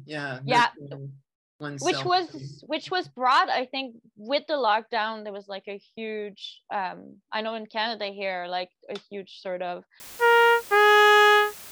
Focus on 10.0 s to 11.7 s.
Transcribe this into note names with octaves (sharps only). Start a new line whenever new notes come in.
A#4
G#4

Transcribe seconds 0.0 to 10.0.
yeah yeah which was which was brought i think with the lockdown there was like a huge um i know in canada here like a huge sort of